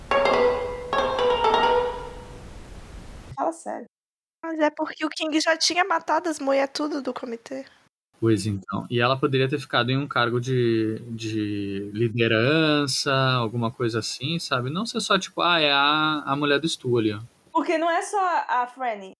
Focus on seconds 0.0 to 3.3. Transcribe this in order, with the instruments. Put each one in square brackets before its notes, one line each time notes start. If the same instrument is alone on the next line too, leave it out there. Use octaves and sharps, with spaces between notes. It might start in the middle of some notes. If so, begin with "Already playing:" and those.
[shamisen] C#5
C5
B4
C#5
C5
B4
A#4
A4
A#4
B4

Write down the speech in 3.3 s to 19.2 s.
Fala sério. Mas é porque o King já tinha matado as mulheres tudo do comitê. Pois então. E ela poderia ter ficado em um cargo de, de liderança, alguma coisa assim, sabe? Não ser só tipo, ah, é a, a mulher do Stu ali, ó. Porque não é só a Franny.